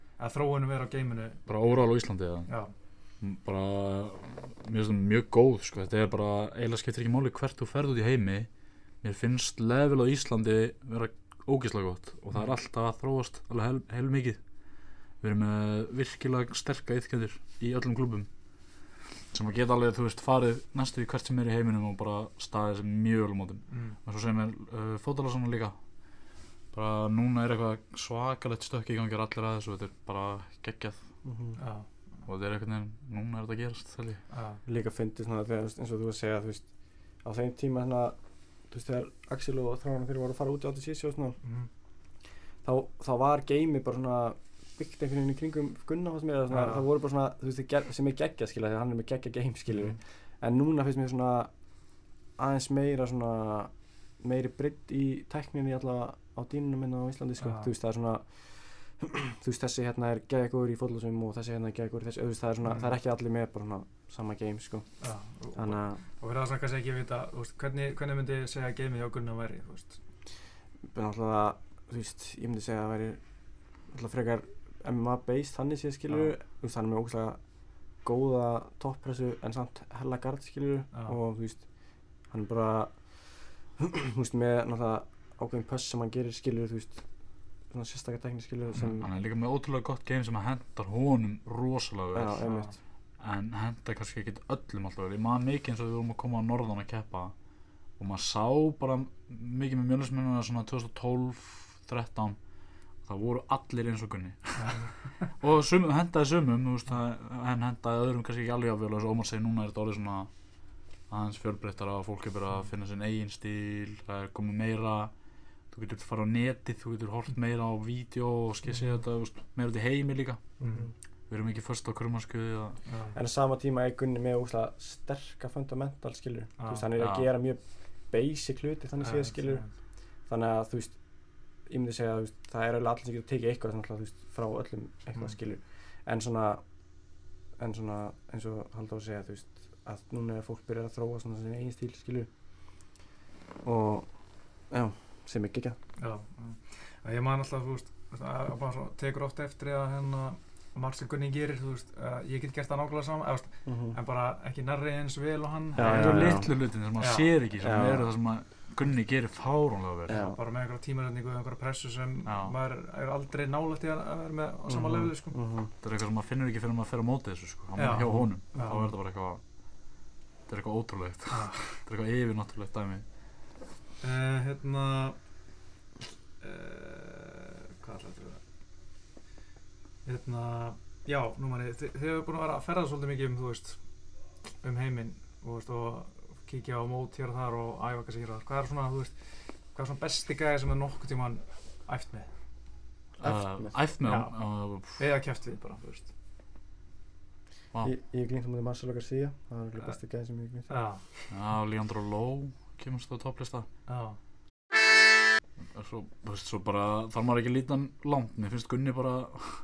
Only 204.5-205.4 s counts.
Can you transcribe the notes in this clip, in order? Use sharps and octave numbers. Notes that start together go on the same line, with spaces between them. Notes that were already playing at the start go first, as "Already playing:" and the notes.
A3 E4 G4 A4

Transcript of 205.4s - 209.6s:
svo, veist, svo bara þarf maður ekki að líta hann langt. Mér finnst Gunni bara